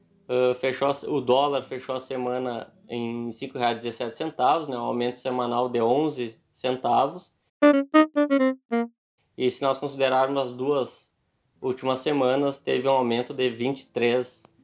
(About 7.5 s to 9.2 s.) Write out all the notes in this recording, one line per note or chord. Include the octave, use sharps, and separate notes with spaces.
D4
C#4
D#4
D4
C#4
C4
A#3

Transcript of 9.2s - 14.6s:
E se nós considerarmos as duas últimas semanas, teve um aumento de 23